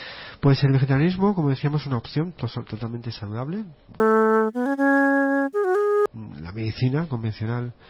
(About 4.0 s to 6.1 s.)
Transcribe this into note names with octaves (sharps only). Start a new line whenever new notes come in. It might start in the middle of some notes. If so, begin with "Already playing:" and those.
Already playing: A3
B3
C#4
C#4
G#4
F#4
G#4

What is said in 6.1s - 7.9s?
La medicina convencional